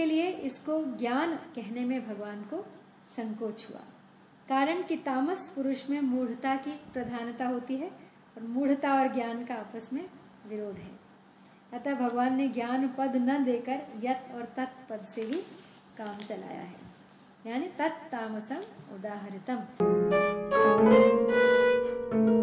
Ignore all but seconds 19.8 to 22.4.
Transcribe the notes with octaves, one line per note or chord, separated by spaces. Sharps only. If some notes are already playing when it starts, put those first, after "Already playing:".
Already playing: F3 F#3 G#3 F4 F#4 G#4
D5
A4 C#5
G#3 G#4
A3 A4
B4
A#3 A#4 C5
B4
A3 A4
A#4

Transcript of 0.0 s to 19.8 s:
लिए इसको ज्ञान कहने में भगवान को संकोच हुआ। कारण कि तामस पुरुष में मूढ़ता की प्रधानता होती है और मूढ़ता और ज्ञान का आपस में विरोध है। अतः भगवान ने ज्ञान पद न देकर यत और तत् पद से ही काम चलाया है। यानी तत्तामसम उदाहरितम।